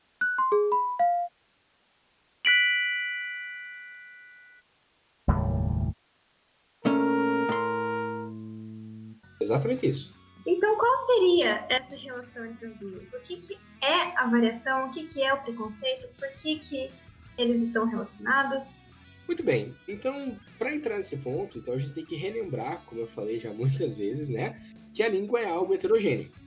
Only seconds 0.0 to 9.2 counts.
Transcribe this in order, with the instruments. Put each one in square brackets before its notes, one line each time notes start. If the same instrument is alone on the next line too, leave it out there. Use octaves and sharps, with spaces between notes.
[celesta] F#6
C6
G#4
B5
F5
[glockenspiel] F#6 B6 D7 F#7
[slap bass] F#1 D#2 A2 G3
[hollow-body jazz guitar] A#2 A3 C#4 [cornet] A#4
[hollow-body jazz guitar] A2 C6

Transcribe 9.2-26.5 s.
Exatamente isso. Então, qual seria essa relação entre os dois? O que, que é a variação? O que, que é o preconceito? Por que, que eles estão relacionados? Muito bem. Então, para entrar nesse ponto, então a gente tem que relembrar, como eu falei já muitas vezes, né, que a língua é algo heterogêneo.